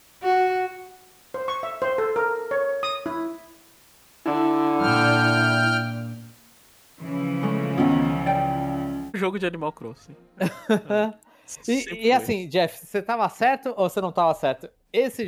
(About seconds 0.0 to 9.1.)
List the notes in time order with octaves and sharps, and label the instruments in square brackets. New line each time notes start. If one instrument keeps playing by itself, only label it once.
[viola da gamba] F#4
[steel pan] C5
C#6
E5
C5
A4
A#4
C#5
D#6
E4
[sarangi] D3 [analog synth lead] E4
[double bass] A#2 [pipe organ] G5 F6
[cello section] C#3 E3 F3
[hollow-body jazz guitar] G#3 A3
[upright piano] C#2 [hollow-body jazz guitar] D#3 B3
[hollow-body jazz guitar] D5 G5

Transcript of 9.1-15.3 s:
jogo de Animal Crossing. e, e, assim, Jeff, você tava certo ou você não tava certo? Esse